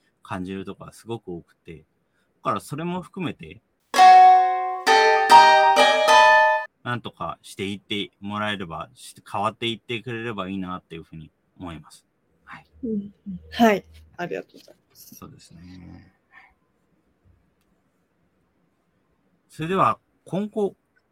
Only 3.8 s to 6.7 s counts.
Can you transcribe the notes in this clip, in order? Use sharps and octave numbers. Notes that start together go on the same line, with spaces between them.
F#4 C5 C#5
G4 A4 D#5
G4 D#5 A#5
D5 D#5 G#5
D#5 A5 B5